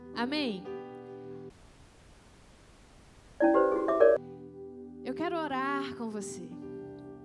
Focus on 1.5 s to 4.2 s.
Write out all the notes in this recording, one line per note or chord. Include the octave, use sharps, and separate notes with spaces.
C#4 E4 D5
G4 B4 C5
F#4 G#4
E5 D6
G#4 A#4 C#5 D5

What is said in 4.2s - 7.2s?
Eu quero orar com você.